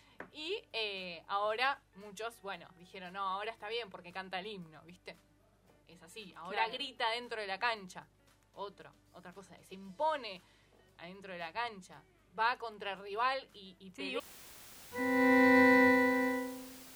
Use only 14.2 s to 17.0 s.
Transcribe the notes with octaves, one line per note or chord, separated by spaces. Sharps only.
C4 B4